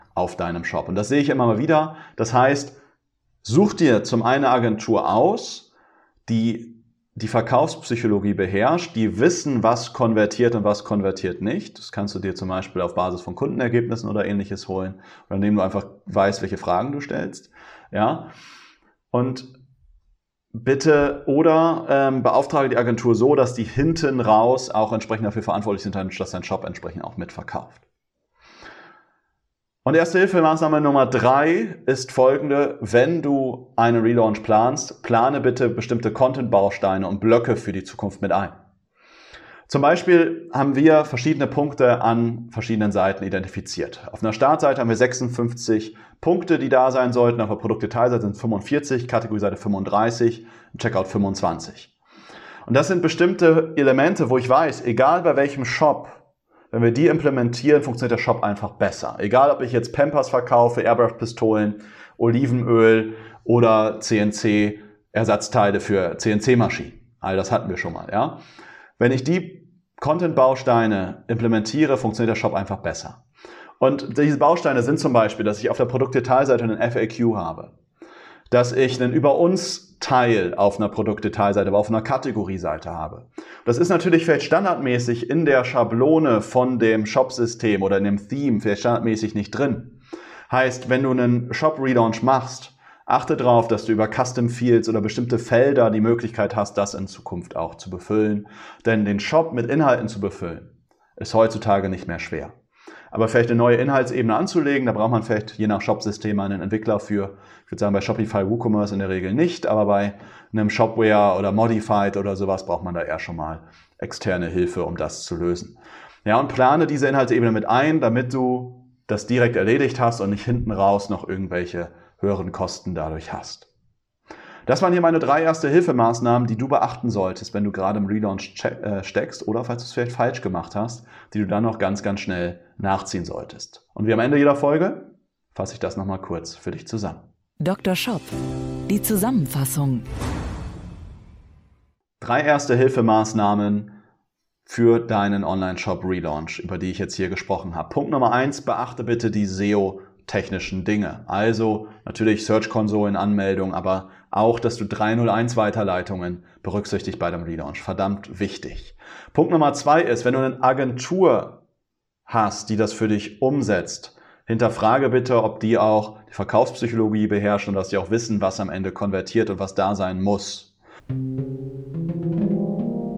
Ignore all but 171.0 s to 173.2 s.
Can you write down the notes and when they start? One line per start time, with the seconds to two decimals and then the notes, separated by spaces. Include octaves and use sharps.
171.10 C3
171.38 C#3
171.94 E3
172.09 F3
172.23 E3
172.32 F3
172.38 G#3
172.41 G3
172.51 G#3
172.79 A#3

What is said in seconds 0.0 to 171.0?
auf deinem Shop. Und das sehe ich immer mal wieder. Das heißt, such dir zum einen eine Agentur aus, die die Verkaufspsychologie beherrscht, die wissen, was konvertiert und was konvertiert nicht. Das kannst du dir zum Beispiel auf Basis von Kundenergebnissen oder ähnliches holen, oder indem du einfach weißt, welche Fragen du stellst. Ja. Und bitte oder ähm, beauftrage die Agentur so, dass die hinten raus auch entsprechend dafür verantwortlich sind, dass dein Shop entsprechend auch mitverkauft. Und erste Hilfemaßnahme Nummer drei ist folgende. Wenn du einen Relaunch planst, plane bitte bestimmte Content-Bausteine und Blöcke für die Zukunft mit ein. Zum Beispiel haben wir verschiedene Punkte an verschiedenen Seiten identifiziert. Auf einer Startseite haben wir 56 Punkte, die da sein sollten. Auf der Produktdetailseite sind 45, Kategorieseite 35, Checkout 25. Und das sind bestimmte Elemente, wo ich weiß, egal bei welchem Shop wenn wir die implementieren, funktioniert der Shop einfach besser. Egal, ob ich jetzt Pampers verkaufe, Airbrush-Pistolen, Olivenöl oder CNC-Ersatzteile für CNC-Maschinen. All das hatten wir schon mal, ja. Wenn ich die Content-Bausteine implementiere, funktioniert der Shop einfach besser. Und diese Bausteine sind zum Beispiel, dass ich auf der Produktdetailseite einen FAQ habe, dass ich einen Über uns Teil auf einer Produktdetailseite, aber auf einer Kategorieseite habe. Das ist natürlich vielleicht standardmäßig in der Schablone von dem Shop-System oder in dem Theme vielleicht standardmäßig nicht drin. Heißt, wenn du einen Shop-Relaunch machst, achte darauf, dass du über Custom Fields oder bestimmte Felder die Möglichkeit hast, das in Zukunft auch zu befüllen. Denn den Shop mit Inhalten zu befüllen, ist heutzutage nicht mehr schwer. Aber vielleicht eine neue Inhaltsebene anzulegen, da braucht man vielleicht je nach Shopsystem einen Entwickler für. Ich würde sagen, bei Shopify WooCommerce in der Regel nicht, aber bei einem Shopware oder Modified oder sowas braucht man da eher schon mal externe Hilfe, um das zu lösen. Ja, und plane diese Inhaltsebene mit ein, damit du das direkt erledigt hast und nicht hinten raus noch irgendwelche höheren Kosten dadurch hast. Das waren hier meine drei erste Hilfemaßnahmen, die du beachten solltest, wenn du gerade im Relaunch äh, steckst oder falls du es vielleicht falsch gemacht hast, die du dann noch ganz, ganz schnell nachziehen solltest. Und wie am Ende jeder Folge fasse ich das nochmal kurz für dich zusammen. Dr. Shop, die Zusammenfassung. Drei erste Hilfemaßnahmen für deinen Online-Shop Relaunch, über die ich jetzt hier gesprochen habe. Punkt Nummer eins, beachte bitte die SEO technischen Dinge. Also natürlich Search-Konsolen-Anmeldung, aber auch, dass du 301 Weiterleitungen berücksichtigt bei dem Relaunch. Verdammt wichtig. Punkt Nummer zwei ist, wenn du eine Agentur hast, die das für dich umsetzt, hinterfrage bitte, ob die auch die Verkaufspsychologie beherrschen und dass die auch wissen, was am Ende konvertiert und was da sein muss.